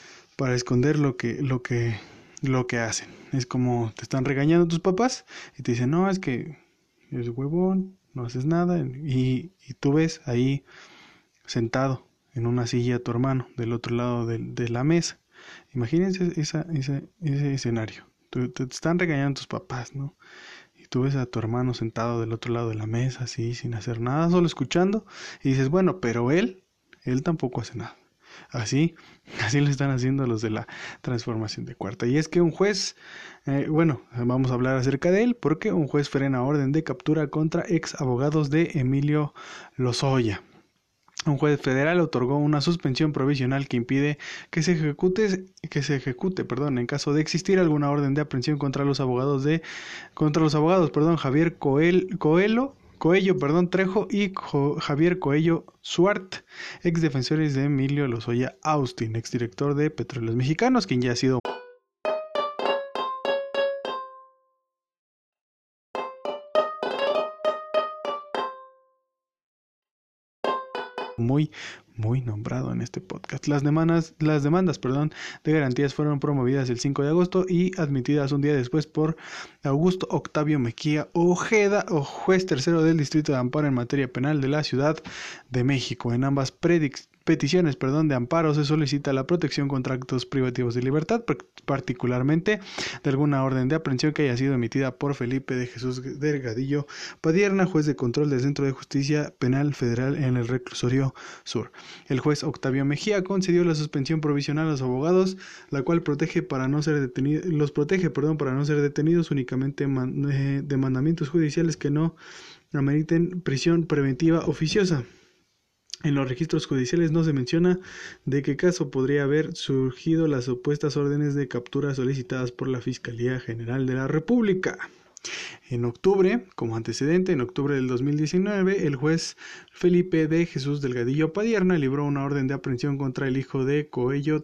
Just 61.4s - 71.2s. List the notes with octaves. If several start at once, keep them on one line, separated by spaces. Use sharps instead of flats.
B4
D#5
D5
C5
C#5
C5
C#5
C#5
C5
C5
D5
D#5
B4
C5
C#5
D5
D#5
D#5
D#5
D5
C5
C5
B4
B4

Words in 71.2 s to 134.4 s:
muy, muy nombrado en este podcast. Las demandas, las demandas perdón, de garantías fueron promovidas el 5 de agosto y admitidas un día después por Augusto Octavio Mejía Ojeda, o juez tercero del Distrito de Amparo en materia penal de la Ciudad de México. En ambas predicciones peticiones perdón, de amparo se solicita la protección contra actos privativos de libertad, particularmente de alguna orden de aprehensión que haya sido emitida por Felipe de Jesús Delgadillo Padierna, juez de control del Centro de Justicia Penal Federal en el Reclusorio Sur. El juez Octavio Mejía concedió la suspensión provisional a los abogados, la cual protege para no ser los protege perdón, para no ser detenidos únicamente eh, de mandamientos judiciales que no ameriten prisión preventiva oficiosa. En los registros judiciales no se menciona de qué caso podría haber surgido las supuestas órdenes de captura solicitadas por la Fiscalía General de la República. En octubre, como antecedente, en octubre del 2019, el juez Felipe de Jesús Delgadillo Padierna libró una orden de aprehensión contra el hijo de Coello